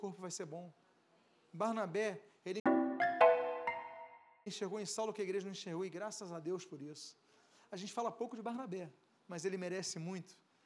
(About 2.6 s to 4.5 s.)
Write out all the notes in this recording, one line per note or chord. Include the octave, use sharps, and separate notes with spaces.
C4 E4 F#4 D5
F5 G#6 A6
B4 E5 F#5 G#5 A5 C6
A#5 C7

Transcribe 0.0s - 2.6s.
corpo vai ser bom. Barnabé, ele